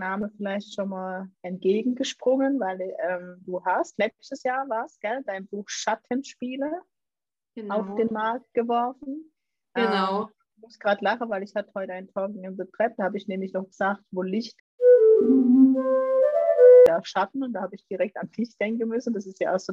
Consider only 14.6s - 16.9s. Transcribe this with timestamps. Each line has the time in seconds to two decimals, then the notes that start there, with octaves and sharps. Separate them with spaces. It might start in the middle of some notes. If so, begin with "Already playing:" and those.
14.80 B4
14.97 A4
15.15 G4
15.22 B3
15.27 C4
15.39 B3
15.51 C4
15.75 C5
16.22 D5
16.34 E5
16.45 D5
16.57 B4